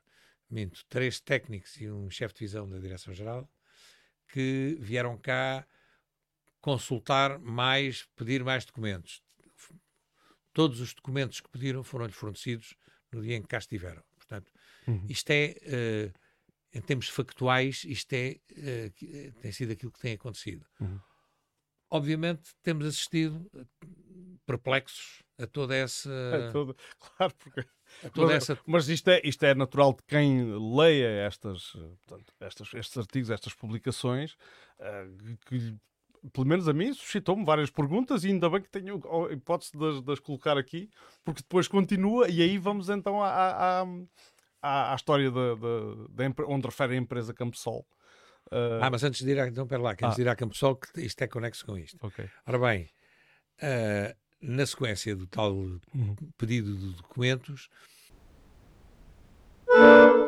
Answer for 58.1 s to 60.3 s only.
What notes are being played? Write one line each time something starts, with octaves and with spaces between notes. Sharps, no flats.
A#3 D4 A4 B4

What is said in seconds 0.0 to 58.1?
minto, três técnicos e um chefe de visão da direção-geral que vieram cá consultar mais, pedir mais documentos. Todos os documentos que pediram foram-lhe fornecidos no dia em que cá estiveram. Portanto, uhum. isto é, uh, em termos factuais, isto é, uh, tem sido aquilo que tem acontecido. Uhum. Obviamente, temos assistido perplexos a toda essa. É todo, claro, porque. Toda mas, essa... mas isto, é, isto é natural de quem leia estas, portanto, estas, estes artigos, estas publicações, uh, que pelo menos a mim suscitou-me várias perguntas e ainda bem que tenho a hipótese de, de as colocar aqui, porque depois continua e aí vamos então à, à, à, à história da, da, da, onde refere a empresa Campesol. Uh... Ah, mas antes de ir a, então, pera lá, que antes ah. de ir à Campesol, que isto é conexo com isto. Okay. Ora bem, uh, na sequência do tal uhum. pedido de documentos,